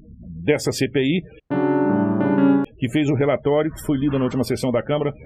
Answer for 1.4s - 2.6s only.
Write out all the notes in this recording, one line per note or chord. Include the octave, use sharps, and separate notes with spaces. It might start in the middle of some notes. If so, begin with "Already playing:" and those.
C#3 F#3 D4
A2 G3
C#3 G3 D4
C#4